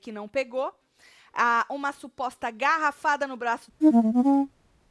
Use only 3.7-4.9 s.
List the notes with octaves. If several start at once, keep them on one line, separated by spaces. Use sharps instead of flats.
D#4
A#3
A3
B3
C#4